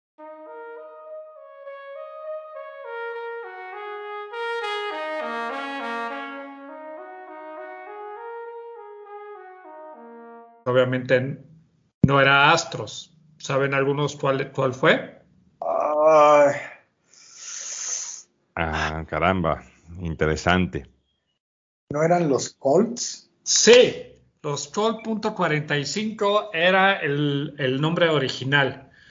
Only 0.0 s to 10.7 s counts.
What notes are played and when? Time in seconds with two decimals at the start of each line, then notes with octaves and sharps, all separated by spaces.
0.18 D#4
0.47 A#4
0.77 D#5
1.08 D#5
1.36 C#5
1.66 C#5
1.96 D#5
2.25 D#5
2.55 C#5
2.85 A#4
3.14 A#4
3.44 F#4
3.73 G#4
4.32 A#4
4.62 G#4
4.91 D#4
5.21 A#3
5.50 C#4
5.80 A#3
6.10 C#4
6.39 C#4
6.69 D#4
6.98 F#4
7.28 D#4
7.58 F#4
7.87 G#4
8.17 A#4
8.47 A#4
8.76 G#4
9.06 G#4
9.35 F#4
9.65 D#4
9.94 A#3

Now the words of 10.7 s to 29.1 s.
obviamente no era Astros. ¿Saben algunos cuál, cuál fue? Uh, Ah, caramba, interesante. ¿No eran los Colts? Sí, los Colt.45 era el, el, nombre original.